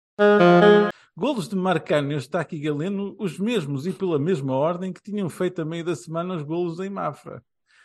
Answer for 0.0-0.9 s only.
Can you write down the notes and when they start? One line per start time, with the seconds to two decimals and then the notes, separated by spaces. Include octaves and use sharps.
0.19 G#3
0.40 F3
0.61 G#3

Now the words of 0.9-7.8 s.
Golos de Marcano e Eustáquio e Galeno, os mesmos e pela mesma ordem que tinham feito a meio da semana os golos em Mafra.